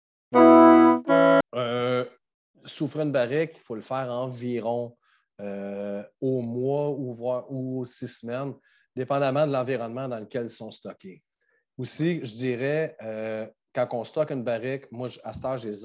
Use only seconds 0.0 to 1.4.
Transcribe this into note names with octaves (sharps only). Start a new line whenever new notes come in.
B2 B3 E4
E3 C#4 E4